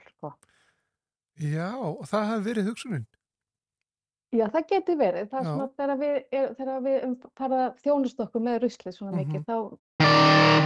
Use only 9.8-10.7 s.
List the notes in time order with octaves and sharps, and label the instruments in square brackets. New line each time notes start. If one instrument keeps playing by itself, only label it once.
[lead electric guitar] D#3 D5